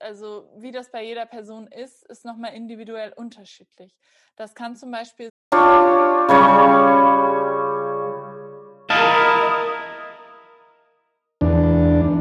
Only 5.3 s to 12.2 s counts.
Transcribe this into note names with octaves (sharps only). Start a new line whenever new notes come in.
D4 F4 G4 C#5
C#3 G3 C#5 C#6
E4 A#4 D#5 F5 A5
E2 D4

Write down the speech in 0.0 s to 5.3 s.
also wie das bei jeder Person ist, ist nochmal individuell unterschiedlich. Das kann zum Beispiel